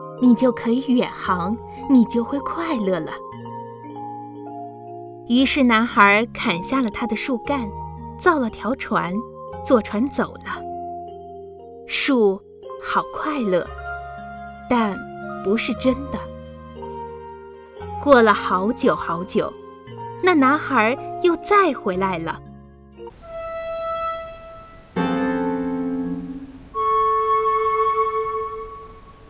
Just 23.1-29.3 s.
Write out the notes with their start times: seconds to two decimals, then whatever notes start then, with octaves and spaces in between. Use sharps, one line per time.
23.24 E5
24.96 F3 C4 C#4 A4 B4 C5
26.75 A4 C#6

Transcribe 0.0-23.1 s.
你就可以远航，你就会快乐了。于是男孩砍下了他的树干，造了条船，坐船走了。树好快乐，但不是真的。过了好久好久，那男孩又再回来了。